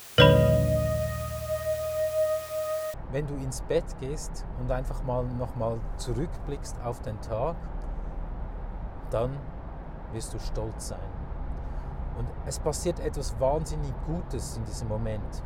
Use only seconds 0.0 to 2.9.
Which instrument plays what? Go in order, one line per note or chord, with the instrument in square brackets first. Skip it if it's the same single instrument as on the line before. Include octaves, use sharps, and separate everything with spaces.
[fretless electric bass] D#1 A#1 D3 [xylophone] B4 C#5 B5 [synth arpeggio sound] D#5